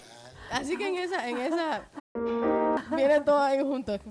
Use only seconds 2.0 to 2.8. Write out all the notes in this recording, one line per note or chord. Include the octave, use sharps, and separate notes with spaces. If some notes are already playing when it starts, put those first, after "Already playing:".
A#3
D#4 G4 C5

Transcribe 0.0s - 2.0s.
Así que en esa, en esa,